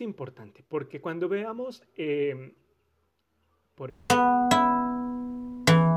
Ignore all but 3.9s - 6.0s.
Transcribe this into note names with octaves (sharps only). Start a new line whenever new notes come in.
B3
E4
E3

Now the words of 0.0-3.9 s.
importante? Porque cuando veamos, em, por